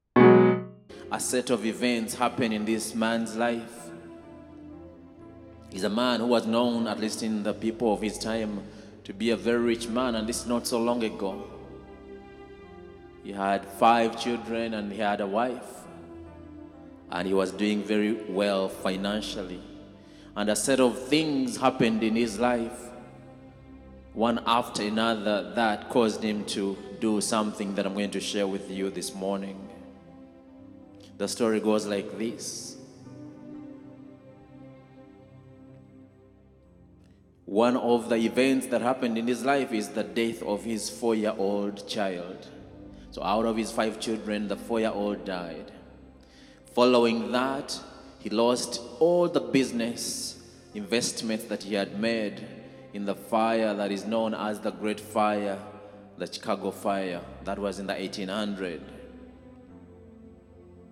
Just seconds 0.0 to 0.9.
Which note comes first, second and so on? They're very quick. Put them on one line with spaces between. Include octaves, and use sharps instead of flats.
B2 G#3 F#3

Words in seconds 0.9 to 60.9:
A set of events happen in this man's life. He's a man who was known, at least in the people of his time, to be a very rich man, and this is not so long ago. He had five children and he had a wife, and he was doing very well financially. And a set of things happened in his life, one after another, that caused him to do something that I'm going to share with you this morning. The story goes like this. One of the events that happened in his life is the death of his four year old child. So, out of his five children, the four year old died. Following that, he lost all the business investments that he had made in the fire that is known as the Great Fire, the Chicago Fire. That was in the 1800.